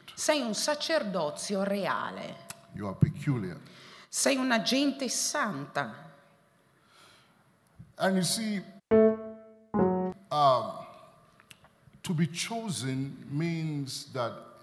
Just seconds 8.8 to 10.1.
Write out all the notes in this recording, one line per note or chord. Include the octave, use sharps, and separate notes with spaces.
A3
G#3
F#3